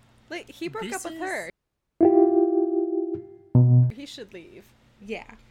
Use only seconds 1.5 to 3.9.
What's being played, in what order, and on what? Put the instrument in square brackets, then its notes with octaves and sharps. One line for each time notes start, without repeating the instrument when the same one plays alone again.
[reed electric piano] E4 F4 G4
B2